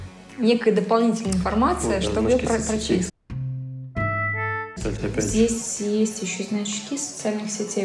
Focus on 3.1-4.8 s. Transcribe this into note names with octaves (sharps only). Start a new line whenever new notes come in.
C3
G#2 D4 E5
A4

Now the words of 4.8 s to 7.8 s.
Кстати, Здесь есть еще значки социальных сетей.